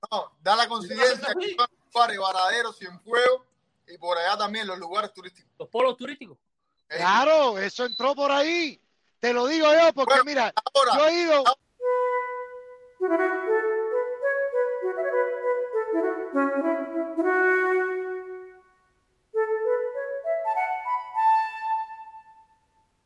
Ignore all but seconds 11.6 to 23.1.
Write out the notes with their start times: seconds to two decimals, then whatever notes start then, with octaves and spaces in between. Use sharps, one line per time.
11.81 B4
13.00 F#4
13.09 E4
13.18 F#4
13.47 A4
13.92 B4
14.22 C#5
14.52 B4
14.82 F#4
14.97 E5
15.04 C#5
15.12 B4
15.42 B4
15.73 A4
15.93 E4
16.02 F#4
16.33 C#4
16.56 C#4
16.62 E4
16.93 E4
17.17 E4
17.23 F#4
19.34 A4
19.65 B4
19.95 C#5
20.24 E5
20.45 A5
20.56 F#5
20.86 B5
21.16 A5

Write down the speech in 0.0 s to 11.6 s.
No, da la coincidencia que lugares, Varadero, Cienfuegos y por allá también los lugares turísticos. Los polos turísticos. Claro, eso entró por ahí. Te lo digo yo porque Bueno, mira, ahora, yo he ido